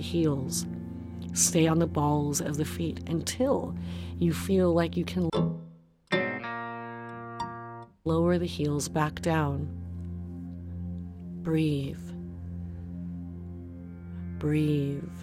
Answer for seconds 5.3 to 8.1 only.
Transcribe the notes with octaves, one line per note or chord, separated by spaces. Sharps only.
E2 G#2 A4
G#2 B2 F#3 C4 D4
A#2 A#3
A#5